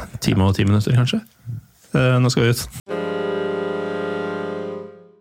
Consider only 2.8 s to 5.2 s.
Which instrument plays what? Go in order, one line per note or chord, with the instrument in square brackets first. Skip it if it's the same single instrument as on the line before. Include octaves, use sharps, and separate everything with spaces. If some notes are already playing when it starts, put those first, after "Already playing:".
[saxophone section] G2 F3 G3 G#3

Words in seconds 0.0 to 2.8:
time og ti minutter, kanskje. Eh, nå skal Vi ut.